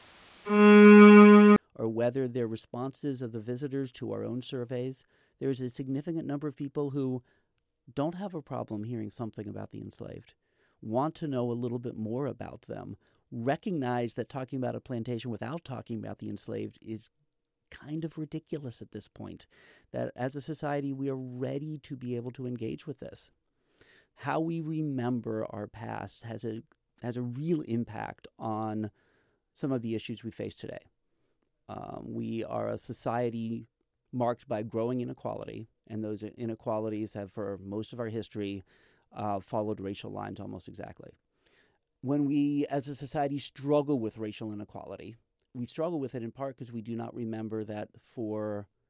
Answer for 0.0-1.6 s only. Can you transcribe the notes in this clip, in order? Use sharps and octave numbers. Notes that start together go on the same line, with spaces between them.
G#3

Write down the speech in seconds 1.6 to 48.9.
or whether they're responses of the visitors to our own surveys, there's a significant number of people who don't have a problem hearing something about the enslaved, want to know a little bit more about them, recognize that talking about a plantation without talking about the enslaved is kind of ridiculous at this point. That as a society, we are ready to be able to engage with this how we remember our past has a has a real impact on some of the issues we face today. Um, we are a society marked by growing inequality, and those inequalities have, for most of our history, uh, followed racial lines almost exactly. When we, as a society, struggle with racial inequality, we struggle with it in part because we do not remember that for